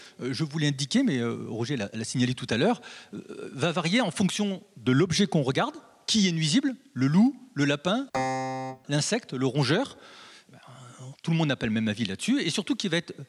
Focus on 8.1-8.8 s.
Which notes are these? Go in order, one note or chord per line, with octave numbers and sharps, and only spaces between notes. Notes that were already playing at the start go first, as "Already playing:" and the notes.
C3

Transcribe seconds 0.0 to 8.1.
je vous l'ai indiqué, mais Roger l'a signalé tout à l'heure, va varier en fonction de l'objet qu'on regarde, qui est nuisible, le loup, le lapin,